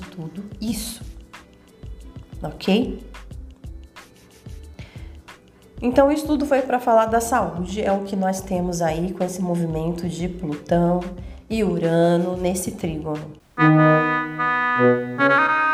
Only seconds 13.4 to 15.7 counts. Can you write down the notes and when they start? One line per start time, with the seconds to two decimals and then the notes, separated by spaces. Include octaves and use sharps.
13.59 D#3 B3
13.77 B3
14.39 B3
14.78 B2
15.18 C#3 C#4
15.29 C#4
15.38 D#4
15.48 D#4